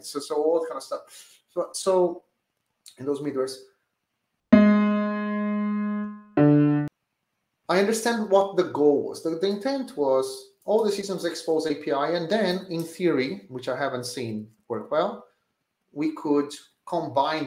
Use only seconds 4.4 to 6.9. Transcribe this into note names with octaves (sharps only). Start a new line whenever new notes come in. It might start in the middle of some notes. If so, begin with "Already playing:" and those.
G#3
D3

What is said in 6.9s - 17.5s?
I understand what the goal was. The, the intent was all the systems expose API, and then in theory, which I haven't seen work well, we could combine